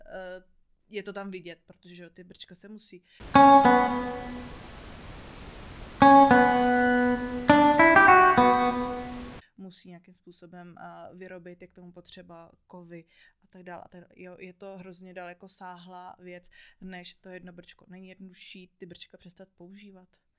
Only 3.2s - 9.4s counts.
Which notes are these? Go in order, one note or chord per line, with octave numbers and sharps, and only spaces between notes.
C#4
B3
C#4
B3
D4
E4
G4
F#4
B3